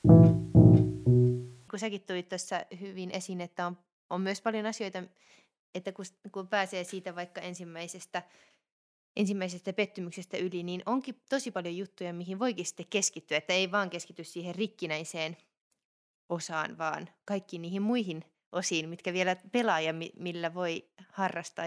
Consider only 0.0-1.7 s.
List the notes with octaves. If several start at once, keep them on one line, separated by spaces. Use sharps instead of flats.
B1 A2 E3
B1 A2 E3
B2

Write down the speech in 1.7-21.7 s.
kuin säkin tulit tuossa hyvin esiin, että on, on myös paljon asioita, että kun, kun pääsee siitä vaikka ensimmäisestä ensimmäisestä pettymyksestä yli, niin onkin tosi paljon juttuja, mihin voikin sitten keskittyä, että ei vaan keskity siihen rikkinäiseen osaan, vaan kaikkiin niihin muihin osiin, mitkä vielä pelaa ja millä voi harrastaa